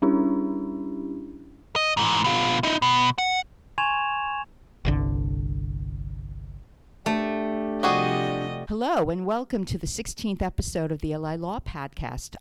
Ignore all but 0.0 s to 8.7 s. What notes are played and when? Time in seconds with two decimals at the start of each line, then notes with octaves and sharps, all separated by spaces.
0.02 G3 C#4 D4 E4 G4
1.76 D#5
1.97 G#2 E3
2.24 B2 F4
2.63 D#4 E4
2.82 B2
3.18 F#5
3.78 G#5 C6 C#6 G#6 E7 F7
4.85 G1 C2 D3
7.06 A3 D4 G4
7.83 C3 F3 G3 F#4 G#4 D#5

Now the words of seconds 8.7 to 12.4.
Hello, and welcome to the 16th episode of the LI Law Podcast.